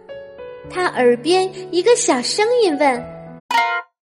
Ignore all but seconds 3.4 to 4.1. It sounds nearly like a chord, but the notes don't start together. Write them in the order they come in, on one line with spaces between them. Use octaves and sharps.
B4 A#4 F4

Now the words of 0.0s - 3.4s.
他耳边一个小声音问